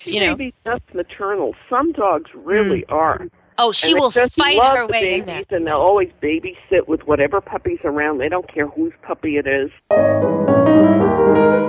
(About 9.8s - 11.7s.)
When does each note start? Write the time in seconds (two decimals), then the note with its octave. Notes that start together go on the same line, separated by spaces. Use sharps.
9.91 D#5
9.96 G#1 C#5
10.22 G2 E3 G#3 B4
10.48 A#1 C#4
10.66 D#4
10.75 G#2 G3
10.83 E4
11.00 D#2 G4
11.18 A#4
11.26 D#3 G#3
11.35 A#4
11.52 B4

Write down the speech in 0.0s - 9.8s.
You know. Maybe that's maternal. Some dogs really are. Oh, she will fight her way in there. and they'll always babysit with whatever puppy's around. They don't care whose puppy it is.